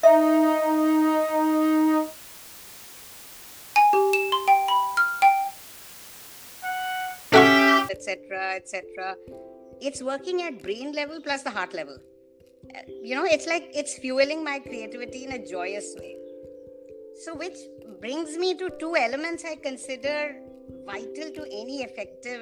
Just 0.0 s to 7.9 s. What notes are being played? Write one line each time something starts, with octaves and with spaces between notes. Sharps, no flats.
D#4 E5
G#5
G4
E7
C6
G5
B5
F6
G5
F#5
A3 C#4 F#4 G4 E5 C#6